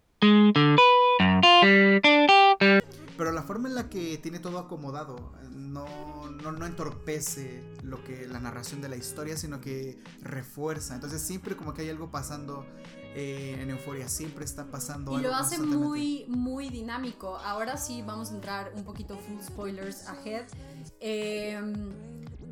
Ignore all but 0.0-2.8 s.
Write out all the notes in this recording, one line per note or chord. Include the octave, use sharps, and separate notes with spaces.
G#3
D3
B4
F#2
F4
G3
D4
G4
G3